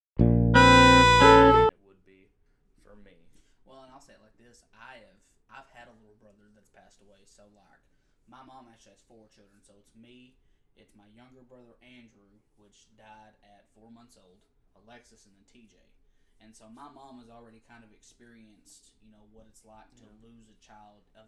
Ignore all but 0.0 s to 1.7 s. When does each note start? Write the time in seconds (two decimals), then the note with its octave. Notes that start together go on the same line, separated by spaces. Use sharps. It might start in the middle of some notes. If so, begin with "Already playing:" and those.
0.19 A#1 A#2
0.55 C4 B4
1.22 C#4 A4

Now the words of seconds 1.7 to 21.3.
it would be for me. Well, and I'll say it like this: I have I've had a little brother that's passed away. So like, my mom actually has four children. So it's me, it's my younger brother Andrew, which died at four months old, Alexis, and then TJ. And so my mom has already kind of experienced, you know, what it's like to Yeah. lose a child of